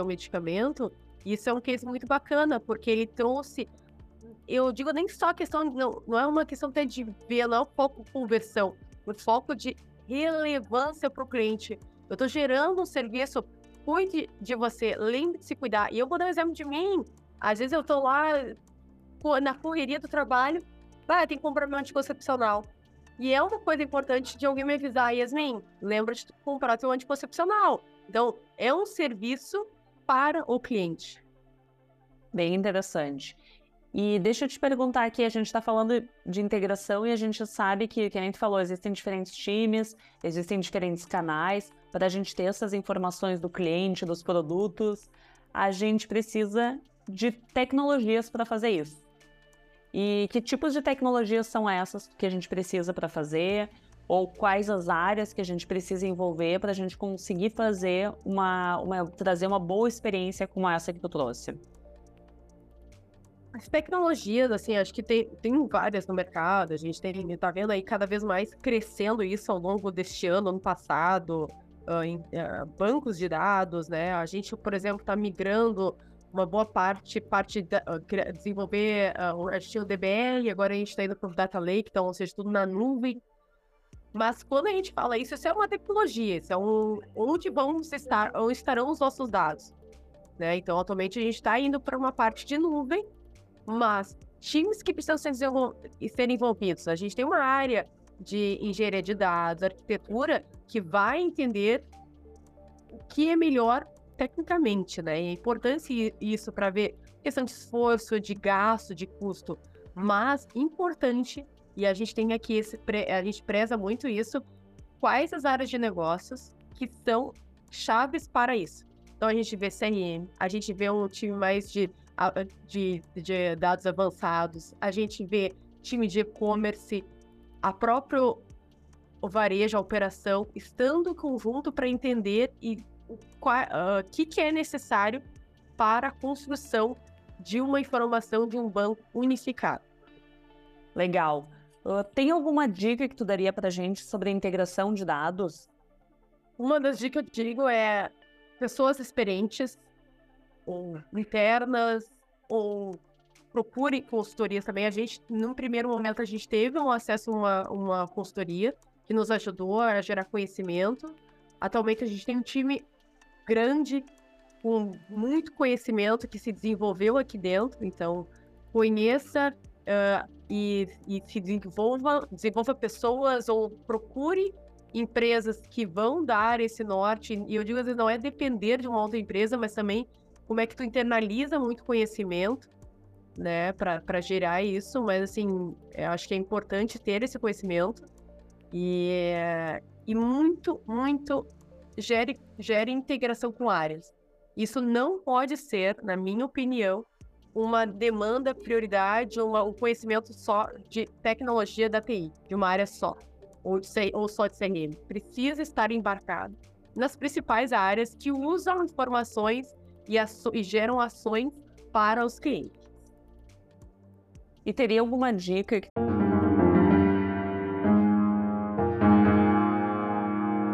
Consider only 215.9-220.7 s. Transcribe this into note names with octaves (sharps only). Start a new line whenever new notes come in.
A#2 A#3
G#2 G#3
G2 G3
G#2 G#3
G2 G3
F2 F3
G2 G3
G2 G3
G#2 G#3
A#2 A#3
G#2 G#3
G#2 G#3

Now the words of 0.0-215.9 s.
medicamento. Isso é um case muito bacana, porque ele trouxe. Eu digo nem só a questão, não, não é uma questão de ver, não é um foco conversão, o foco de relevância para o cliente. eu estou gerando um serviço, cuide de você, lembre de se cuidar. E eu vou dar um exemplo de mim. Às vezes eu estou lá na correria do trabalho, ah, tem que comprar meu anticoncepcional. E é uma coisa importante de alguém me avisar, Yasmin, lembra de comprar seu anticoncepcional. Então, é um serviço para o cliente. Bem interessante. E deixa eu te perguntar aqui, a gente está falando de integração e a gente sabe que, que a gente falou, existem diferentes times, existem diferentes canais para a gente ter essas informações do cliente, dos produtos. A gente precisa de tecnologias para fazer isso. E que tipos de tecnologias são essas que a gente precisa para fazer? Ou quais as áreas que a gente precisa envolver para a gente conseguir fazer uma, uma, trazer uma boa experiência como essa que tu trouxe? As tecnologias, assim, acho que tem, tem várias no mercado, a gente tem, tá vendo aí cada vez mais crescendo isso ao longo deste ano, ano passado, uh, em, uh, bancos de dados, né? A gente, por exemplo, está migrando uma boa parte, parte de, uh, desenvolver uh, a gente tinha o DBL, agora a gente está indo para o Data Lake, então, ou seja, tudo na nuvem. Mas quando a gente fala isso, isso é uma tecnologia, isso é um, onde vamos estar, onde estarão os nossos dados. Né? Então, atualmente a gente está indo para uma parte de nuvem, mas times que precisam ser, ser envolvidos. A gente tem uma área de engenharia de dados, arquitetura, que vai entender o que é melhor tecnicamente, né? É importante isso para ver questão de esforço, de gasto, de custo, mas importante, e a gente tem aqui esse, a gente preza muito isso, quais as áreas de negócios que são chaves para isso. Então a gente vê CRM, a gente vê um time mais de de, de dados avançados, a gente vê time de e-commerce, a próprio o varejo, a operação, estando conjunto para entender e o uh, que, que é necessário para a construção de uma informação de um banco unificado. Legal. Uh, tem alguma dica que tu daria para a gente sobre a integração de dados? Uma das dicas que eu digo é pessoas experientes ou internas, ou procure consultorias também. A gente, num primeiro momento, a gente teve um acesso a uma, uma consultoria que nos ajudou a gerar conhecimento. Atualmente a gente tem um time grande com muito conhecimento que se desenvolveu aqui dentro, então conheça uh, e, e se desenvolva, desenvolva pessoas ou procure empresas que vão dar esse norte, e eu digo às vezes não é depender de uma outra empresa, mas também como é que tu internaliza muito conhecimento, né, para gerar isso, mas assim, eu acho que é importante ter esse conhecimento e, e muito, muito gere, gere integração com áreas. Isso não pode ser, na minha opinião, uma demanda, prioridade, uma, um conhecimento só de tecnologia da TI, de uma área só, ou, de, ou só de CRM. Precisa estar embarcado nas principais áreas que usam informações e, e geram ações para os clientes. E teria alguma dica que